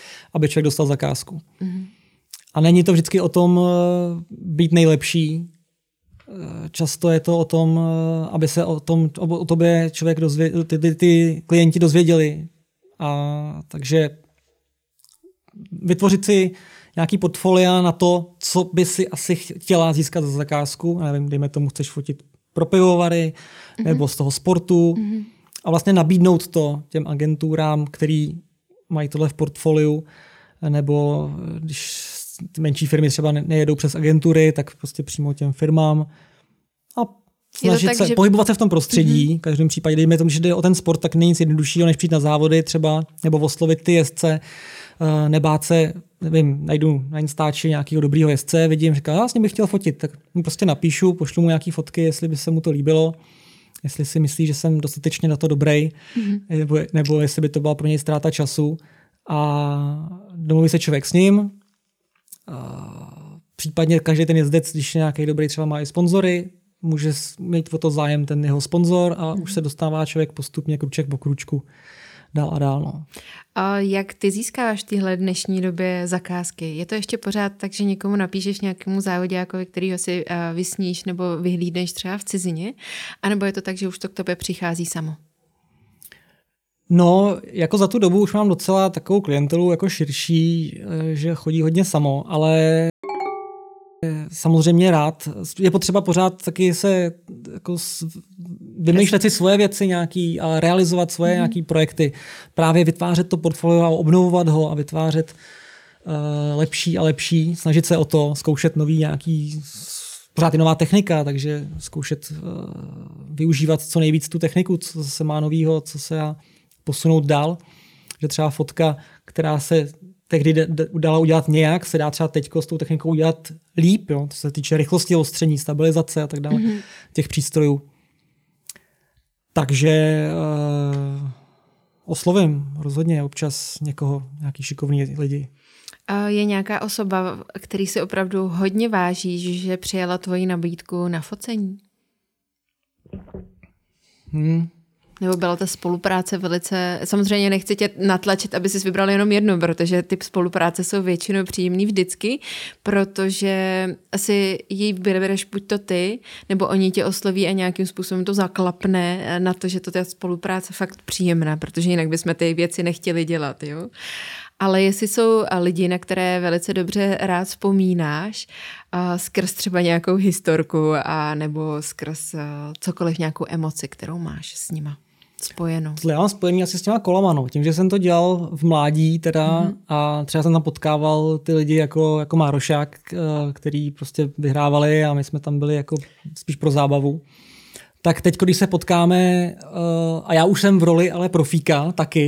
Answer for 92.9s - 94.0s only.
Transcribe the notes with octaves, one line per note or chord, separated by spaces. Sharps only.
G4
G#5
F#4
G5
G#4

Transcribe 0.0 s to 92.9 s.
aby člověk dostal zakázku. Mm-hmm. A není to vždycky o tom eh, být nejlepší. Eh, často je to o tom, eh, aby se o, tom, o tobě člověk dozvě, ty, ty, ty klienti dozvěděli. A takže vytvořit si nějaký portfolia na to, co by si asi chtěla získat za zakázku. Nevím, dejme tomu, chceš fotit pro pivovary mm-hmm. nebo z toho sportu mm-hmm. a vlastně nabídnout to těm agenturám, který mají tohle v portfoliu, nebo když ty menší firmy třeba nejedou přes agentury, tak prostě přímo těm firmám a snažit tak, se, že... pohybovat se v tom prostředí. Mm-hmm. V každém případě, dejme tomu, že jde o ten sport, tak není nic jednoduššího, než přijít na závody třeba, nebo oslovit ty jezdce, nebát se nevím, najdu na Instači nějakého dobrého jezdce, vidím, říká, já s ním bych chtěl fotit, tak mu prostě napíšu, pošlu mu nějaké fotky, jestli by se mu to líbilo, jestli si myslí, že jsem dostatečně na to dobrý, mm-hmm. nebo, nebo jestli by to byla pro něj ztráta času. A domluví se člověk s ním, a případně každý ten jezdec, když je nějaký dobrý, třeba má i sponzory, může mít o to zájem ten jeho sponzor a mm-hmm. už se dostává člověk postupně kruček po kručku dál a dál. No. A jak ty získáváš v téhle dnešní době zakázky? Je to ještě pořád tak, že někomu napíšeš nějakému závodňákovi, kterýho si uh, vysníš nebo vyhlídneš třeba v cizině? A nebo je to tak, že už to k tobě přichází samo? No, jako za tu dobu už mám docela takovou klientelu jako širší, eh, že chodí hodně samo, ale